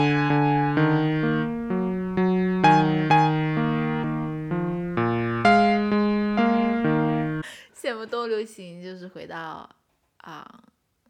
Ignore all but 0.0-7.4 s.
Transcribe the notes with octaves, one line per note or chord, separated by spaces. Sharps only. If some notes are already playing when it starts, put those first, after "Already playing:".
Already playing: D3 G#5
D3
D#3
A#3
F#3
F#3
D#3 G#5
D#3 G#5
A#3
D#3
F3
A#2
G#3 F5
G#3
A#3 F5
D#3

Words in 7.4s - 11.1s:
现在不都流行就是回到啊、